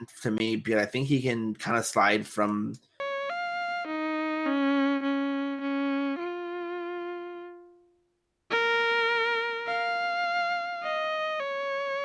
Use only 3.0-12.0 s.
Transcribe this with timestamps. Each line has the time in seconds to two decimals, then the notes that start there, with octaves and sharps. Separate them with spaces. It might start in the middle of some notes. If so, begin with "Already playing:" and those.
Already playing: C#5
3.30 F5
3.88 D#4
4.46 C#4
5.03 C#4
5.61 C#4
6.19 F4
8.51 A#4
9.67 F5
10.83 D#5
11.40 C#5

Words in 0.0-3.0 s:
to me but I think he can kind of slide from